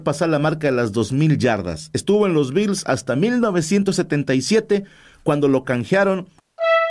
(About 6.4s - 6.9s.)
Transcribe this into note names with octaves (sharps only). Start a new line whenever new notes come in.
E5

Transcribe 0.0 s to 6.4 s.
pasar la marca de las 2000 yardas. Estuvo en los Bills hasta 1977, cuando lo canjearon